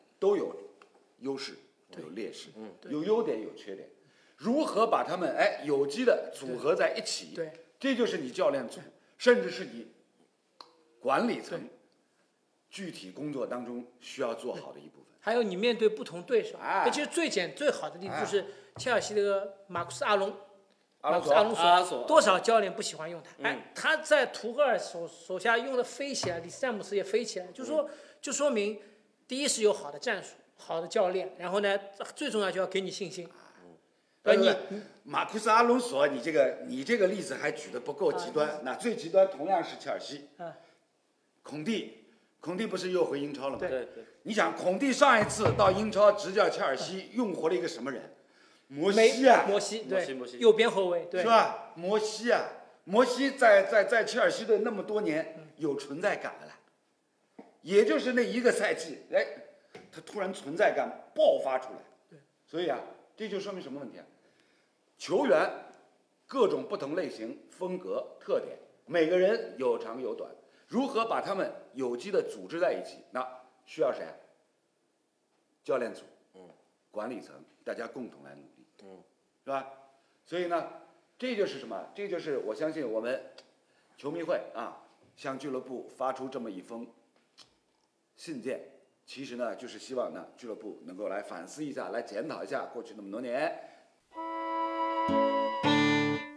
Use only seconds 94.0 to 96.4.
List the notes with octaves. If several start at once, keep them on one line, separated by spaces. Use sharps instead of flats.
E4 C#5 B5
A3 C#4
A2 D3 D4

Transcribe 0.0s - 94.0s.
都有优势，有劣势，嗯，有优点有缺点，如何把他们哎有机的组合在一起？对，这就是你教练组，甚至是你管理层具体工作当中需要做好的一部分。还有你面对不同对手，哎。其实最简最好的例子就是切尔西这个马库斯阿隆，阿隆索马库斯阿隆索多少教练不喜欢用他？嗯哎，他在图赫尔手手下用的飞起来，里斯詹姆斯也飞起来，就说就说明第一是有好的战术、好的教练，然后呢，最重要就要给你信心。呃，不你马库斯阿隆索，你这个你这个例子还举得不够极端。那最极端同样是切尔西，啊孔蒂，孔蒂不是又回英超了吗？对对，你想，孔蒂上一次到英超执教切尔西，用活了一个什么人？摩西啊，摩西对摩西摩西右边后卫对是吧？摩西啊，摩西在在在切尔西队那么多年有存在感的了，也就是那一个赛季，哎，他突然存在感爆发出来。对，所以啊，这就说明什么问题啊？球员各种不同类型、风格、特点，每个人有长有短，如何把他们有机的组织在一起？那需要谁啊？教练组，嗯，管理层，大家共同来努力，嗯，是吧？所以呢，这就是什么？这就是我相信我们球迷会啊，向俱乐部发出这么一封信件，其实呢，就是希望呢，俱乐部能够来反思一下，来检讨一下过去那么多年，